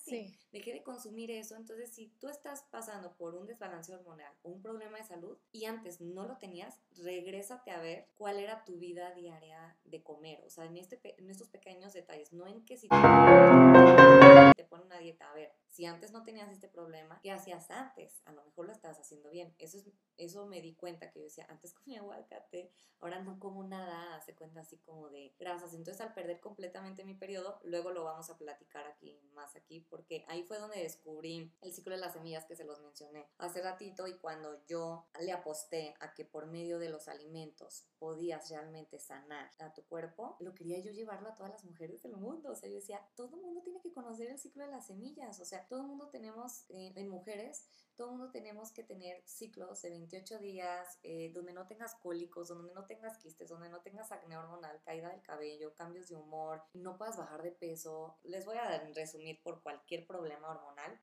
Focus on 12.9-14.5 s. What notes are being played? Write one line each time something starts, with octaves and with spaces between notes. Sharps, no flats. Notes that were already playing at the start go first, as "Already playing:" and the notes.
Already playing: C#2 G#5
C#2
F3 C#5
C3
F#3 C5
C#3 C5
C#3 C#5
F5